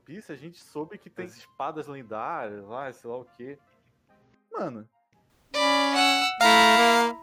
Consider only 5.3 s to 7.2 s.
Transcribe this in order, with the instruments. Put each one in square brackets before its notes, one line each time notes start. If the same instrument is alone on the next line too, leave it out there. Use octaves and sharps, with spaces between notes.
[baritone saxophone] C#4 [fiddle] D5 B5
[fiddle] F#5 E6
[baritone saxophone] A3 [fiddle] E4 A#5 [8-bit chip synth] F5
[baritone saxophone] A#3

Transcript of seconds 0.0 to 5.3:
Piece, a gente soube que tem espadas lendárias lá, sei lá o quê. Mano,